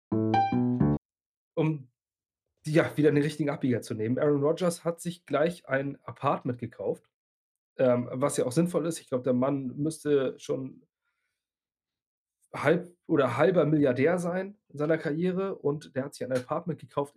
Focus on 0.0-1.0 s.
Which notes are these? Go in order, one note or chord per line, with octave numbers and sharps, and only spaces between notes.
A2
G5
B2
D2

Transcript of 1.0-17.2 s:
um ja, wieder den richtigen Abbieger zu nehmen. Aaron Rodgers hat sich gleich ein Apartment gekauft ähm, was ja auch sinnvoll ist. Ich glaube, der Mann müsste schon halb oder halber Milliardär sein in seiner Karriere und der hat sich ein Apartment gekauft